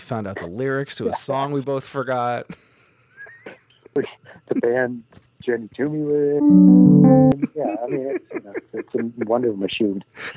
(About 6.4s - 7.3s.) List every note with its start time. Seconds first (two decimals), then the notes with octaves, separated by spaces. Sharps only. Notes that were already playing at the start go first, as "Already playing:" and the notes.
Already playing: D4
6.50 F#3
6.68 B3
6.86 D3
7.04 C4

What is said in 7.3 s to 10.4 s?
in. Yeah, I mean, it's, you know, it's a wonder machine.